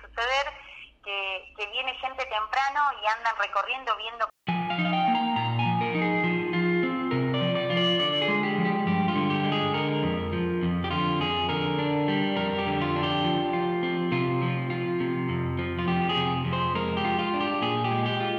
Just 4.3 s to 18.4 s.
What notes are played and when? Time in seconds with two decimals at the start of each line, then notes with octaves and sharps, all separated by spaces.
4.48 F3 G#5
4.70 F5
4.78 D#4
4.85 F5
4.93 G5
5.08 A#3
5.15 A#5
5.36 A#2 A#5
5.59 G#5
5.66 F3
5.81 A#4
5.95 D#4
6.02 G#4
6.24 F3
6.53 F4
6.83 C4
7.11 C3 A#4
7.34 D5
7.41 F3
7.55 D5
7.70 F4
7.77 D5
7.99 D3 D5
8.22 G#4
8.28 G#3
8.43 G4
8.58 F3
8.65 G4
8.87 G2 G4
9.08 F4
9.16 D3
9.30 G4
9.45 G#3
9.52 G#4
9.74 D3 A#4
10.03 F2
10.33 F3
10.63 F2
10.84 G4
10.91 D3 F4
11.20 F2 G#4
11.49 D3 A#4
11.79 D4
12.08 G3
12.36 F2 A#4
12.58 G4
12.67 D3
12.81 F4
12.96 D4
13.03 G4
13.25 F3
13.53 F4
13.83 C4
14.12 C3 F4
14.42 F3
14.70 F4
15.00 C3
15.29 F2
15.59 F3
15.79 F4
15.87 F2 G4
16.09 G#4
16.17 C3
16.45 F2
16.53 C5
16.75 G#3 A#4
16.97 G4
17.05 F4
17.19 F4
17.34 D4
17.41 G4
17.62 A#2 G#4
17.84 G4
17.91 G#3
18.06 G4
18.20 F4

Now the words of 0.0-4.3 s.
suceder que, viene gente temprano y andan recorriendo, viendo